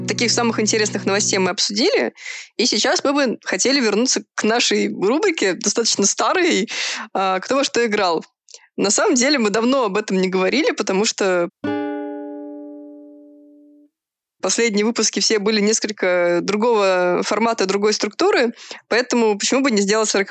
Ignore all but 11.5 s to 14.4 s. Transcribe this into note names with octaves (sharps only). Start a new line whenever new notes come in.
D4 G#4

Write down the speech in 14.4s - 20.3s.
последние выпуски все были несколько другого формата, другой структуры, поэтому почему бы не сделать 40